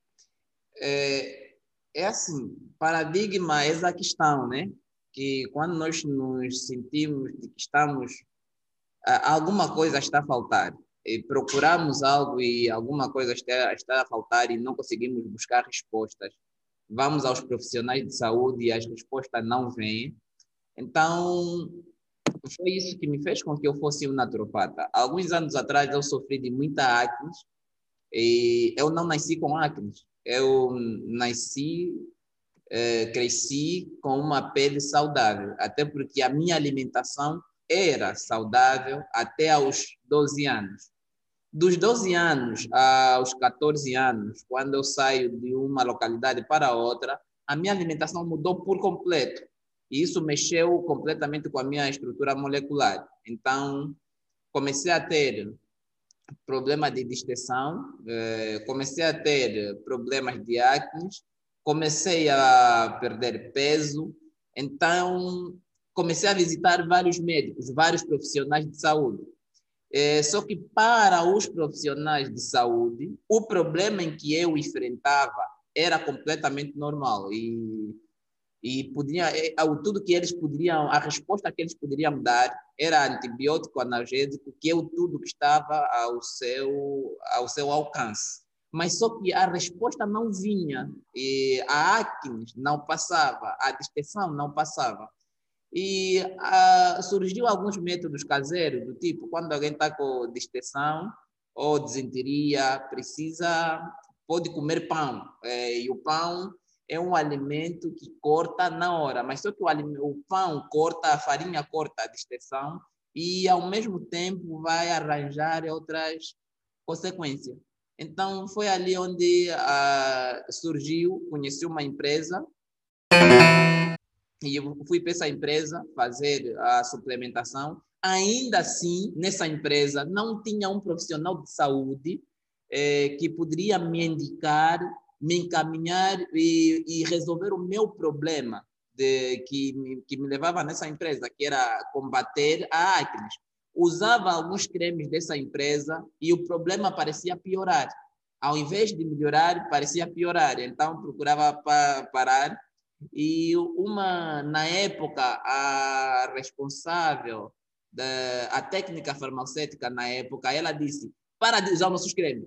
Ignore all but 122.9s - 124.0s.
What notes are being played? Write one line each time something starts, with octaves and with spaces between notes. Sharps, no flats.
F3
F2
B2
E3